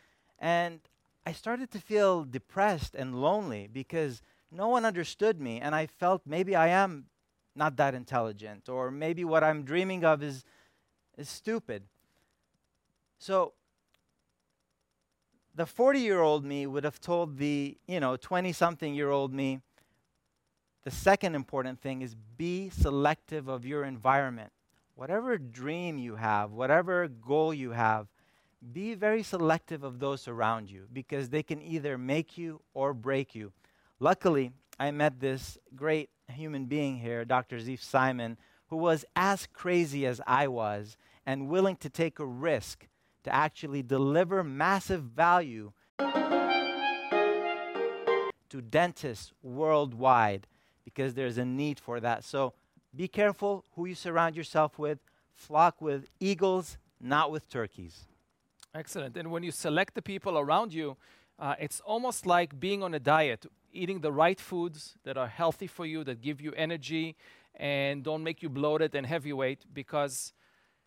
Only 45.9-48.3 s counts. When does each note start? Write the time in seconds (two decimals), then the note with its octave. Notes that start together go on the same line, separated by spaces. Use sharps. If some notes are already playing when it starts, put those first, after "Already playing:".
45.99 C#4
46.05 A#5
46.15 C4 D#4
46.31 C#4 F4
46.47 G5
46.80 G#5
47.11 F4 G#4 D#5
47.43 F5
47.75 G4 A#4
48.07 G4 A#4 C6